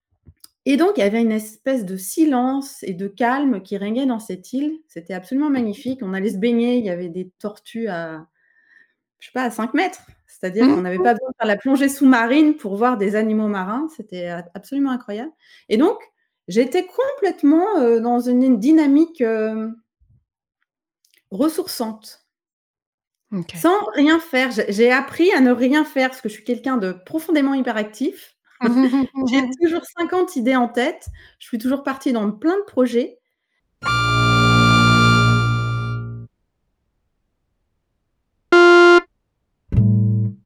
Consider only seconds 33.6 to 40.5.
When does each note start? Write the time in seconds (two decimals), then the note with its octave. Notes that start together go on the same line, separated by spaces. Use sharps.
33.83 A#1 D6 F6
38.52 F4
39.72 A2 G3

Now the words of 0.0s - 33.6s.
Et donc, il y avait une espèce de silence et de calme qui régnait dans cette île. C'était absolument magnifique. On allait se baigner, il y avait des tortues à, je sais pas, à 5 mètres. C'est-à-dire qu'on n'avait pas besoin de faire la plongée sous-marine pour voir des animaux marins. C'était absolument incroyable. Et donc, j'étais complètement euh, dans une dynamique euh, ressourçante. Sans rien faire. J'ai appris à ne rien faire parce que je suis quelqu'un de profondément hyperactif. J'ai toujours 50 idées en tête. Je suis toujours partie dans plein de projets.